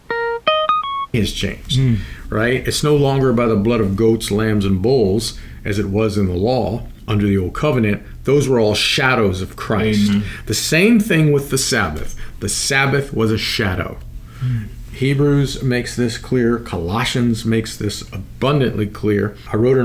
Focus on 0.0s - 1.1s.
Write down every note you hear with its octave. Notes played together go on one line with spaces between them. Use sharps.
A#4
D#5
D#6
C#6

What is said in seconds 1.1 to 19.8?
has changed, hmm. right? It's no longer by the blood of goats, lambs, and bulls as it was in the law under the old covenant. Those were all shadows of Christ. The same thing with the Sabbath. The Sabbath was a shadow. Hmm. Hebrews makes this clear. Colossians makes this abundantly clear. I wrote an